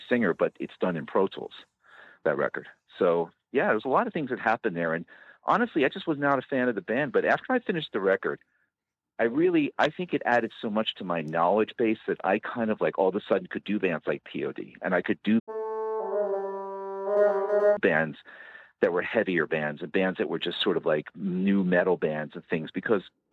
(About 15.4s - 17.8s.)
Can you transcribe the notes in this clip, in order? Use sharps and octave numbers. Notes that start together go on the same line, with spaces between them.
A3
G3
G#3
G3
G3
G#3
G#3
G3
G#3
G#3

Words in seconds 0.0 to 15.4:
singer, but it's done in Pro Tools, that record. So, yeah, there's a lot of things that happened there. And honestly, I just was not a fan of the band. But after I finished the record, I really, I think it added so much to my knowledge base that I kind of like all of a sudden could do bands like POD, and I could do